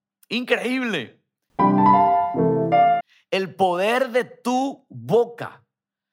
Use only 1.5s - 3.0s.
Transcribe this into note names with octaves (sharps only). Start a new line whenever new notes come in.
C3 G3 D4 G5 B5
A5
B5
F5 A5
C3 E3 A3
D5 F5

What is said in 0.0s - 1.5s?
Increíble.